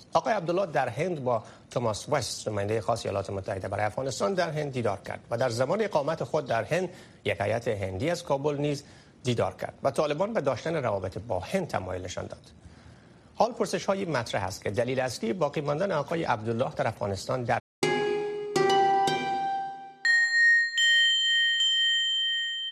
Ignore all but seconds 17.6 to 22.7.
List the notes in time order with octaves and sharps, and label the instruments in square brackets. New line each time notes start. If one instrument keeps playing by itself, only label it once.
[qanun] G#4
G4
B5
G5
[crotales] A#6
G7
G7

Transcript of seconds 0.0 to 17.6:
آقای عبدالله در هند با توماس وست نماینده خاص ایالات متحده برای افغانستان در هند دیدار کرد و در زمان اقامت خود در هند یک هیئت هندی از کابل نیز دیدار کرد و طالبان به داشتن روابط با هند تمایل نشان داد. حال پرسش های مطرح است که دلیل اصلی باقی ماندن آقای عبدالله در افغانستان در